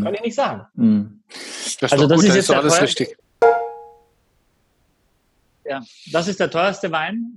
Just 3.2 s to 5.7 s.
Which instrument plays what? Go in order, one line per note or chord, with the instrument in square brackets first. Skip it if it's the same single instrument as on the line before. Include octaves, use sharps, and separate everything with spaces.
[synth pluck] A#4 F5 G#5